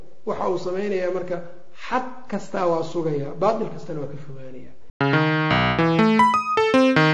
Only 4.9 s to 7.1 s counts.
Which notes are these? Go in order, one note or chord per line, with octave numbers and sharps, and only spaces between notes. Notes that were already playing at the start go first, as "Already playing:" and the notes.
C#3
D#3
B1
E3
A3
B5
D#6
A4
C4
D#3